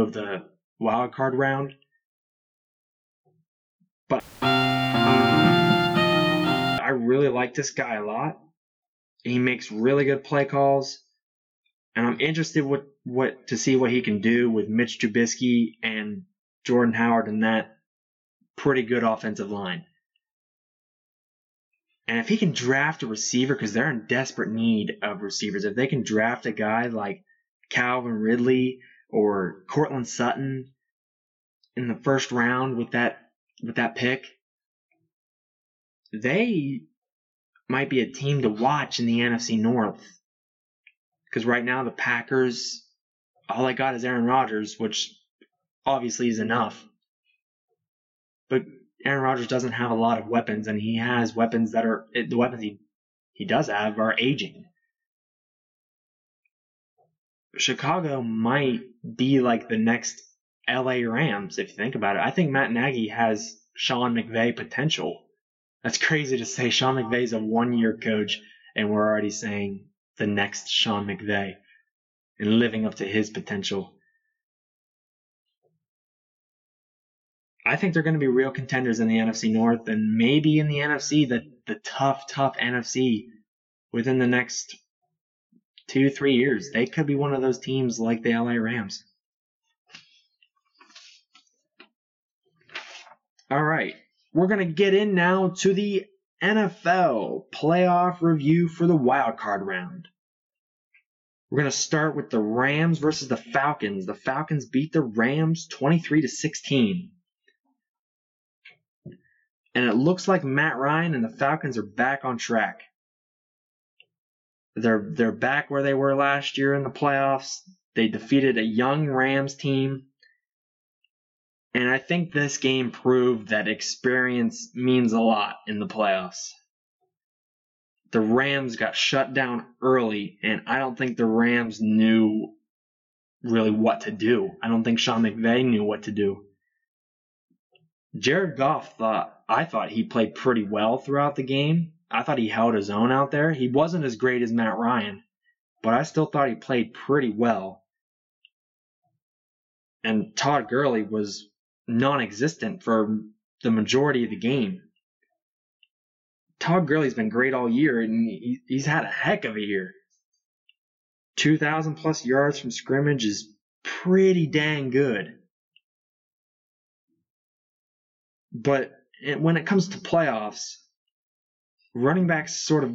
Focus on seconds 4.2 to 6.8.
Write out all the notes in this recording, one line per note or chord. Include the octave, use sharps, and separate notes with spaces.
C3 F5
A#2 F5
C3
C3
D#3
F3
F3
F3 D#5
D#3
D#3
C3 F5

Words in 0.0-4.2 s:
of the wild card round. But